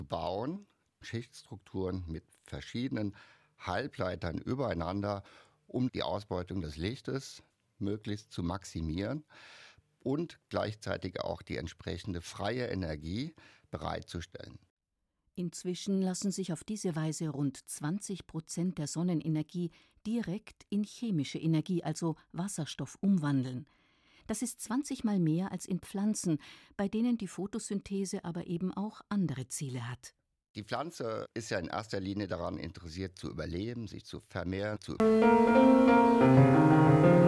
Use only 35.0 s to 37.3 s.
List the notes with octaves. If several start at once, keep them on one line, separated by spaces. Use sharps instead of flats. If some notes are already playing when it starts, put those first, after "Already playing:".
Already playing: A3
A#3
A#3
C4
A#3
C3
C#3
D#3
D#3
C#3
F3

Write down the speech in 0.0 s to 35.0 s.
bauen, Schichtstrukturen mit verschiedenen Halbleitern übereinander um die Ausbeutung des Lichtes möglichst zu maximieren und gleichzeitig auch die entsprechende freie Energie bereitzustellen. Inzwischen lassen sich auf diese Weise rund 20 Prozent der Sonnenenergie direkt in chemische Energie, also Wasserstoff, umwandeln. Das ist 20 mal mehr als in Pflanzen, bei denen die Photosynthese aber eben auch andere Ziele hat. Die Pflanze ist ja in erster Linie daran interessiert, zu überleben, sich zu vermehren, zu